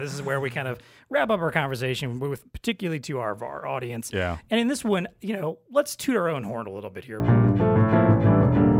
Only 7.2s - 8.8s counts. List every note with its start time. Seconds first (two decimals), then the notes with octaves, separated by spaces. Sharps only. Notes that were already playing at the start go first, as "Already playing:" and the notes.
Already playing: A#1
7.28 A#2 G3
7.44 G2
7.60 F3 A3
7.76 A2
7.92 F3 A#3 E4
8.08 A1
8.24 A2 E3 G3 D4
8.40 E1
8.56 D3 G3 A#3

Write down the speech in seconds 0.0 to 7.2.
This is where we kind of wrap up our conversation with, particularly to our VAR audience. Yeah. And in this one, you know, let's toot our own horn a little bit here